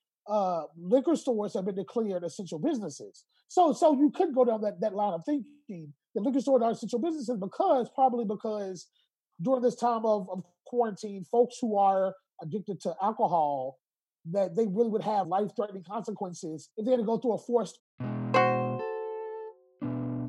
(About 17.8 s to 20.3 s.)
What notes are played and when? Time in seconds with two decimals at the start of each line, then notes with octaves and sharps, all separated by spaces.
18.00 B2 G#3
18.34 F#4 C5
18.79 A4
19.82 B2 B3 D4